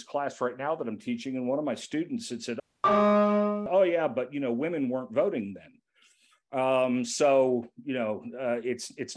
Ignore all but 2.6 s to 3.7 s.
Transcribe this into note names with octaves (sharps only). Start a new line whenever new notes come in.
G#3 D6